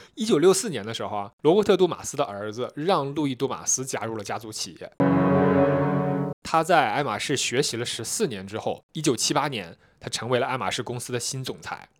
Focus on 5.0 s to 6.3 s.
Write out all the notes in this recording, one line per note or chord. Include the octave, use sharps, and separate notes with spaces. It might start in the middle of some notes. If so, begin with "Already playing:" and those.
Already playing: F#2 C#3 E3
D3 F#3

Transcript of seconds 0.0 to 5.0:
一九六四年的时候啊，罗伯特·杜马斯的儿子让·路易·杜马斯加入了家族企业。